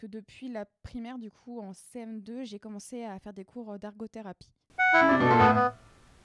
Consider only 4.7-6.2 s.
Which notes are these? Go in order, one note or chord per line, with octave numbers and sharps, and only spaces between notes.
F#5
E4
C#3
C3 D5
B2 A4
A#2
A2 B3
B3